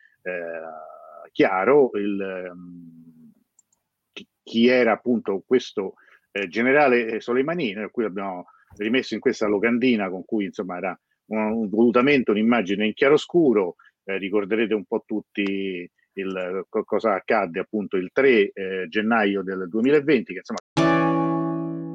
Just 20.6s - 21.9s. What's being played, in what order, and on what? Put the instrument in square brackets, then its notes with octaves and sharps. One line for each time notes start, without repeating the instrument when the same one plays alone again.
[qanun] E3 C#4 D5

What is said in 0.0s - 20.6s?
eh, chiaro, il, um, chi, chi, era appunto questo eh, generale Soleimani, noi qui l'abbiamo rimesso in questa locandina con cui insomma era un, volutamente un'immagine in chiaroscuro, eh, ricorderete un po' tutti il, cosa accadde appunto il 3 eh, gennaio del 2020, che insomma